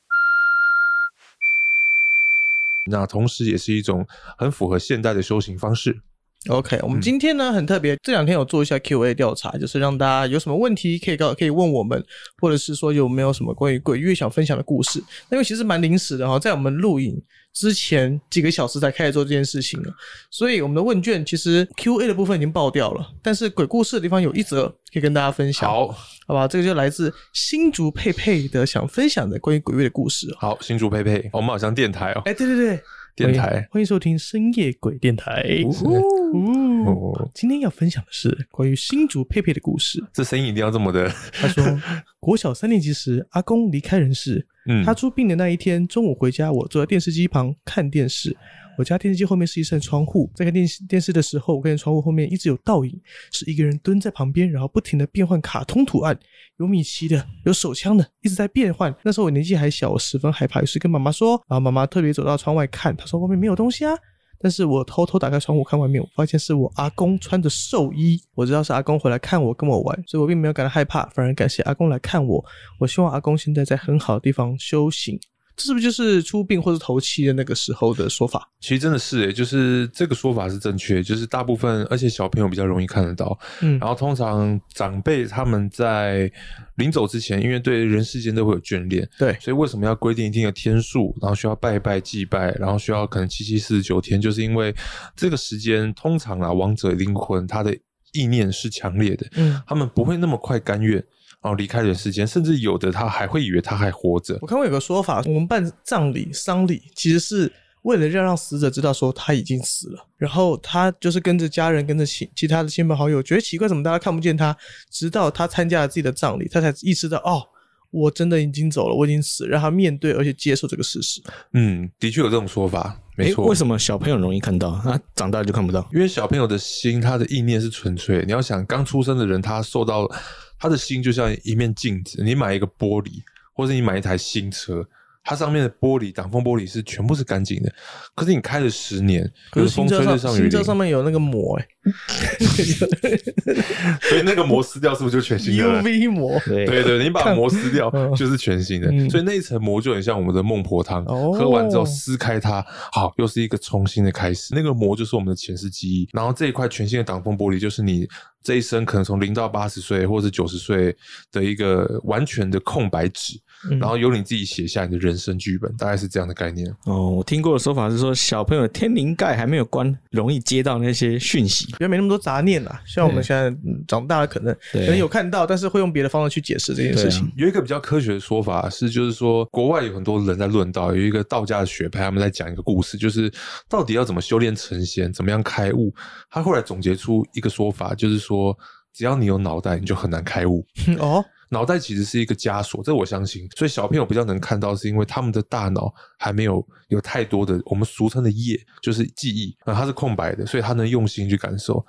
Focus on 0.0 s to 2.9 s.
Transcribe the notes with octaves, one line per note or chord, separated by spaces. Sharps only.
F6
D7